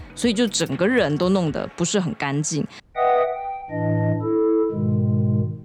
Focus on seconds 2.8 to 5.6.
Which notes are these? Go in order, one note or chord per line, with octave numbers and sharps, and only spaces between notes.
B4 D#5 E5 F#5 G5 D#6
G5
A2 E3 D4 D#5
E4 A4
G#2 B2 D#3 G#3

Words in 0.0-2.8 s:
所以就整个人都弄得不是很干净。